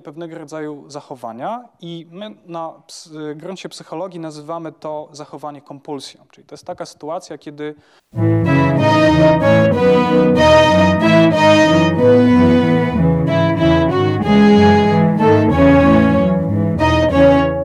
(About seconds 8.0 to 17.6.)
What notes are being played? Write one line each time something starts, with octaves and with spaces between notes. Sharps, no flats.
A2 E3
F#2 C#3 E3 E4 E5
A2 E3 D#4 D#5
E2 C#3 E3
A2 E3 C#4 C#5
F#2 D#3 B3 B4
F#2 D#3
E2 B2 D#4 D#5
F#2 E3
A2 E3 E4 E5
G#2 D#3 D#4 D#5
F#2 C#3 E3
A2 E3 B3 B4
F#2 E3
A2 E3
E2 C#3 E3
G#2 E3 E4
E2 C#3 E3 E4
G#2 D#3 F#4
E2 C#3 E3 G#3 G#4
F#2 E3
G#2 E3
G#2 D#3 A3 A4
E2 C#3 E3 C#4 C#5
A2 E3
F#2 E3
G#2 E3
E2 B2 D#4 D#5
E2 C#3 E3 C#4 C#5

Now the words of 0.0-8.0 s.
pewnego rodzaju zachowania i my na gruncie psychologii nazywamy to zachowanie kompulsją. Czyli to jest taka sytuacja, kiedy